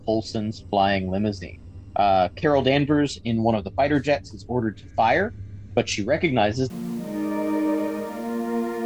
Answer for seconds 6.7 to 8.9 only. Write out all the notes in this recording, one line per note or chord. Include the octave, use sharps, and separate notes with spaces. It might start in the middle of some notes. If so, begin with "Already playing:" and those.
Already playing: D3 F3 A#3
G#3 D#4 A#4 D5
A#3 F4 A#4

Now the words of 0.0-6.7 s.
Coulson's flying limousine. Uh, Carol Danvers, in one of the fighter jets, is ordered to fire, but she recognizes